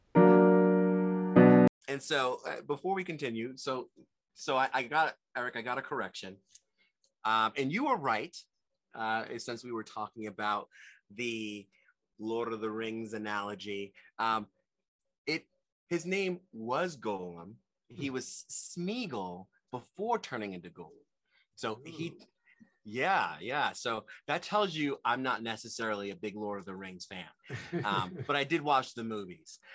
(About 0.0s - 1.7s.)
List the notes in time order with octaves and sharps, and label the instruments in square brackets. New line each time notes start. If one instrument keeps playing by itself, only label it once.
[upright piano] F#3 A#3 D4 A#4
B2 F#3 B3 D4